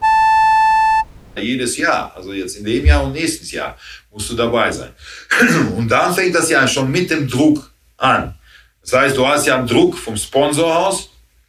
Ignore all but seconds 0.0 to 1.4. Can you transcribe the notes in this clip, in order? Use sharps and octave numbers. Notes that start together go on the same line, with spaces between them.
A5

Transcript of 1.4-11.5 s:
jedes Jahr. Also jetzt in dem Jahr und nächstes Jahr musst du dabei sein. Und dann fängt das ja schon mit dem Druck an. Das heißt, du hast ja einen Druck vom Sponsorhaus